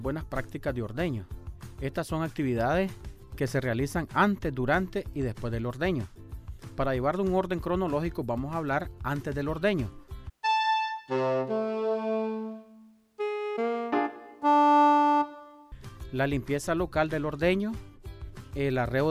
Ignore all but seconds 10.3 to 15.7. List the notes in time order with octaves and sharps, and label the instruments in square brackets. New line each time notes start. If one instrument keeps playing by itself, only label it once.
[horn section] A5
C3
A3
[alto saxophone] G#4
A#3
[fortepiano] D4 F4 G#4
[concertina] D4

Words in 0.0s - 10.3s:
buenas prácticas de ordeño. Estas son actividades que se realizan antes, durante y después del ordeño. Para llevar de un orden cronológico vamos a hablar antes del ordeño.